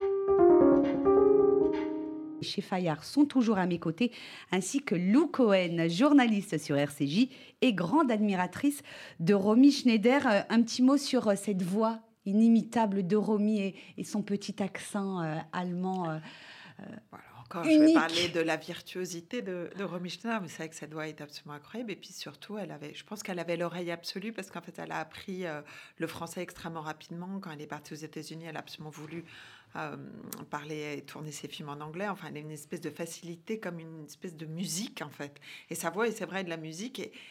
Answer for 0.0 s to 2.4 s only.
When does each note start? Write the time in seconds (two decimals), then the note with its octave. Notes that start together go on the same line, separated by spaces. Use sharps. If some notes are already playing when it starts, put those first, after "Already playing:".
Already playing: G4
0.28 G4
0.39 F4
0.50 D#4
0.61 C#4
0.72 C#4
0.83 C#4
0.94 C#4
1.05 G4
1.17 G#4
1.39 G4
1.61 D#4